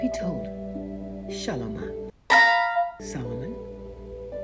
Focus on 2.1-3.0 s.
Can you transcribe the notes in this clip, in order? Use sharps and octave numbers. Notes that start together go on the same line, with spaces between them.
F5 A#5 B5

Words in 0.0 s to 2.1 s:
he told Shalom,